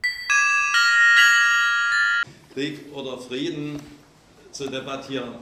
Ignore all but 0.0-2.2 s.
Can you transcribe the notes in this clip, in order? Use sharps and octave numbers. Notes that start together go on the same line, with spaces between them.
B6
D6 G#6 D#7 E7
F6 A#6 F#7
F6 G#6 B6 F7 F#7
A6